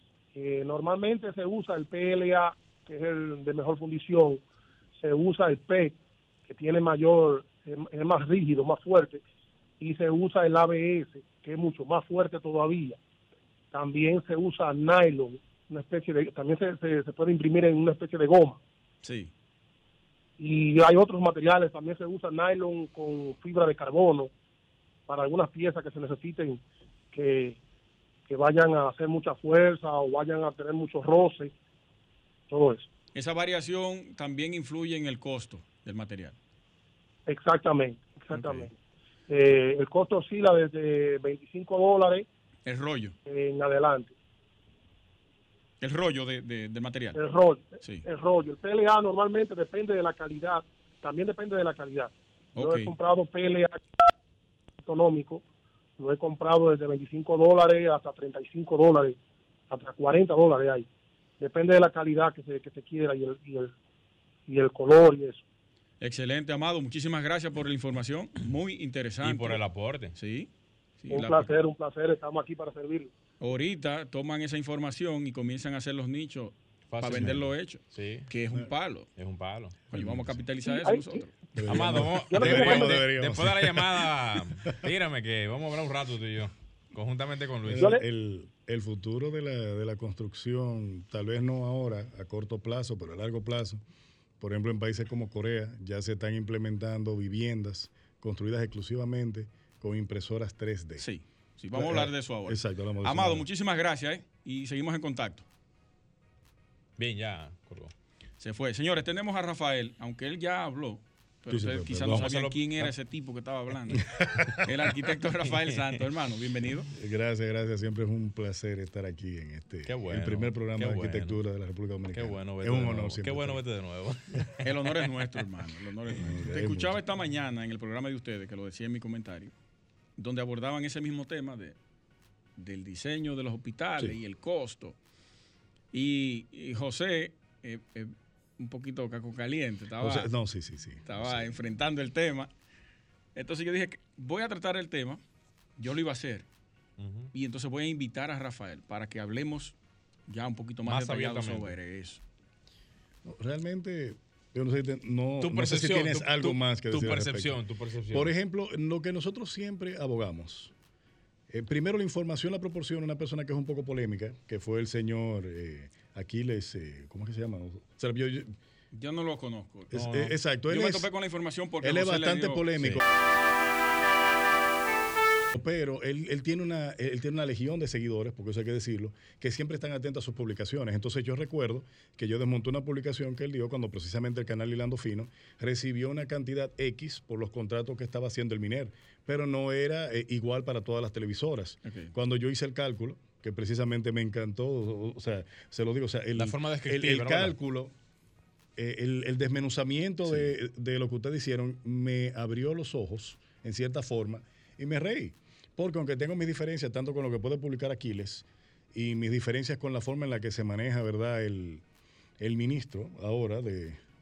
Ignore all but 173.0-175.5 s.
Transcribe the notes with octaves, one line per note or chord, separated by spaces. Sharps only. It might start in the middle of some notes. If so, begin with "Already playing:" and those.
Already playing: B3 E4 G4 D5
D5
D5
A4
A4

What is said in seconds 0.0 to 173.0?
Eh, normalmente se usa el PLA, que es el de mejor fundición, se usa el PET, que tiene mayor, es más rígido, más fuerte, y se usa el ABS, que es mucho más fuerte todavía. También se usa nylon, una especie de, también se, se, se puede imprimir en una especie de goma. Sí. Y hay otros materiales, también se usa nylon con fibra de carbono para algunas piezas que se necesiten que, que vayan a hacer mucha fuerza o vayan a tener mucho roce, todo eso. Esa variación también influye en el costo del material. Exactamente, exactamente. Eh, el costo oscila desde 25 dólares El rollo. en adelante. El rollo de, de- del material. El rollo, Sí. el rollo. El PLA normalmente depende de la calidad, también depende de la calidad. Yo he comprado PLA económico, lo he comprado desde 25 dólares hasta 35 dólares, hasta 40 dólares hay. Depende de la calidad que se, que se quiera y el, y, el, y el color y eso. Excelente, Amado. Muchísimas gracias por la información. Muy interesante. Y por el aporte. Sí. sí, un la- placer, un placer, estamos aquí para servirle. Ahorita toman esa información y comienzan a hacer los nichos para Fácilmente. venderlo hecho, Sí, que es un palo. es un palo. Oye, vamos a capitalizar Sí, eso nosotros. Amado, vamos- deberíamos, de, deberíamos. después de la llamada, tírame que vamos a hablar un rato tú y yo, conjuntamente con Luis. Le- El, el futuro de la, de la construcción, tal vez no ahora, a corto plazo, pero a largo plazo, por ejemplo, en países como Corea, ya se están implementando viviendas construidas exclusivamente con impresoras 3D. Sí, sí, vamos a hablar de eso ahora. Exacto, hablamos de eso Amado, muchísimas gracias ¿eh? y seguimos en contacto. Bien, ya, colgó. Se fue. Señores, tenemos a Rafael, aunque él ya habló, pero Sí, sí, ustedes pero- quizás no sabían hacerlo- quién era ese tipo que estaba hablando. El arquitecto Rafael Santos, hermano, bienvenido. Gracias, gracias. Siempre es un placer estar aquí en este Qué bueno, el primer programa qué de bueno. arquitectura de la República Qué Dominicana. bueno es verte un de honor Qué bueno verte de nuevo. El honor es nuestro, hermano. El honor es nuestro. Te escuchaba esta mañana en el programa de ustedes, que lo decía en mi comentario, donde abordaban ese mismo tema de, del diseño de los hospitales Sí. y el costo. Y, y José, eh, eh, un poquito caco caliente, estaba, O sea, no, sí, sí, sí. estaba Sí. enfrentando el tema. Entonces yo dije, que voy a tratar el tema, yo lo iba a hacer, Ujú. y entonces voy a invitar a Rafael para que hablemos ya un poquito más, Más detallado sobre eso. No, Realmente, yo no sé, te- no, Tu no sé si tienes tu- algo tu- más que Tu decir. percepción, tu percepción. Por ejemplo, lo que nosotros siempre abogamos. Eh, primero, la información la proporciona una persona que es un poco polémica, que fue el señor eh, Aquiles, eh, ¿cómo es que se llama? O sea, yo- yo- Yo no lo conozco. es- No, no. exacto, Yo él me es, topé con la información porque él es bastante dio- polémico,